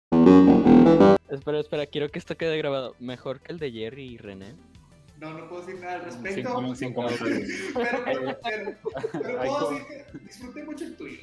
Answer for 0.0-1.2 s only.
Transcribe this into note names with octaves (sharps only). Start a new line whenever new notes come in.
E2
F#2
D#1
E1
E3
G2